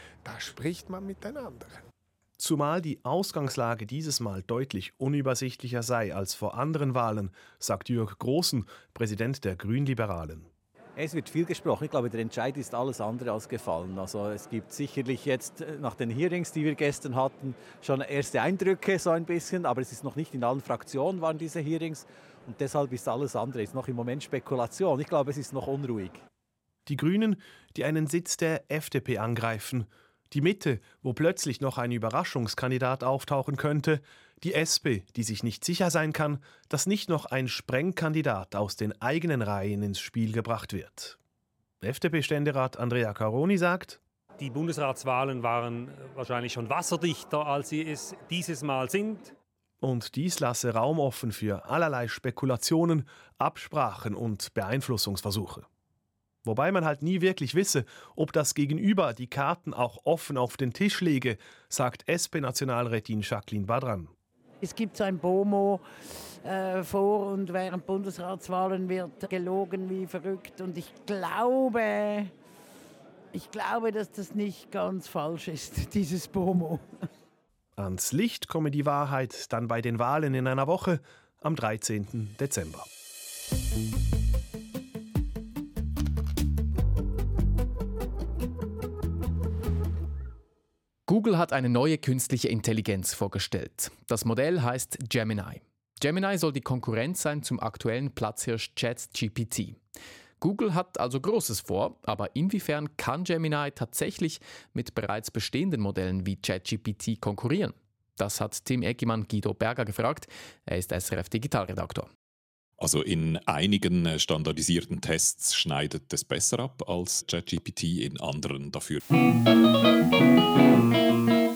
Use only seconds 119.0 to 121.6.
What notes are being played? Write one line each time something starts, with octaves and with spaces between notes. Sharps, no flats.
C#3 E3 B3
A#2
A#3 E4 C#5 E5
A#2 D#5
C#5
A#3 E4 B4 D#5
E2
A#4 C#5
C#3 F#3 B3 E4
E2 G#4
C#3 F#3 B3 E4
A#2
A#3 E4
A#2
A#3 E4